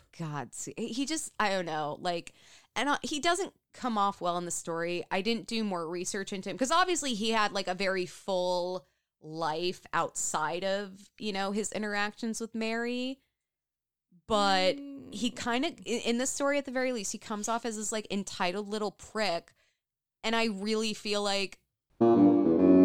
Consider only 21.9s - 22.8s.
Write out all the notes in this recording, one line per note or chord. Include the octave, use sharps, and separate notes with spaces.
A#2
G2
E2
F#2